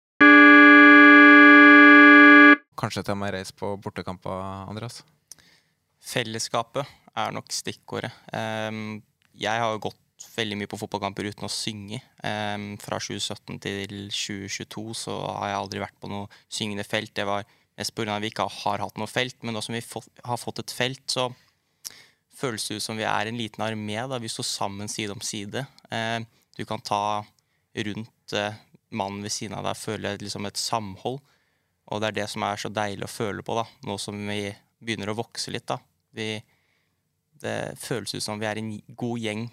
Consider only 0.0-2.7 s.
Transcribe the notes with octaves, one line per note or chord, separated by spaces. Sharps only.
D4 G#4